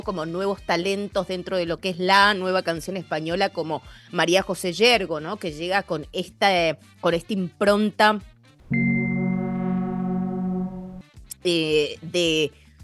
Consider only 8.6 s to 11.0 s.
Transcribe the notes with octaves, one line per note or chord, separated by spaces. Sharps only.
C#3 F#3 A#3 C7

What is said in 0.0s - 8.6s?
Como nuevos talentos dentro de lo que es la nueva canción española, como María José Yergo, ¿no? Que llega con esta, eh, con esta impronta